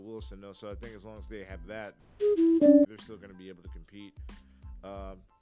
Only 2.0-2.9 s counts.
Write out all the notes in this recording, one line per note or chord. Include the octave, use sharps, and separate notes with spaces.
G#4
E4
C#4 D4 D5